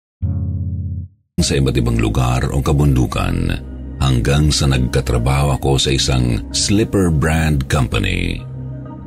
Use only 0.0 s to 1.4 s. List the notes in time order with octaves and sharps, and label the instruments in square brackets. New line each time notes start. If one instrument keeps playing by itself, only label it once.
[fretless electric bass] F2 G#2 C#3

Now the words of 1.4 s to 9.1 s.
sa iba't ibang lugar o kabundukan hanggang sa nagkatrabaho ako sa isang slipper brand company.